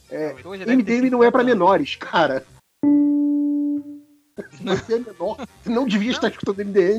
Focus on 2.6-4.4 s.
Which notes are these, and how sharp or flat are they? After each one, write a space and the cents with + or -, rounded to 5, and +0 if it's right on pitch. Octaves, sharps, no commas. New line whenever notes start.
D4 -20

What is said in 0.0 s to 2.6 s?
É, Heitor já MDM não é pra menores, cara.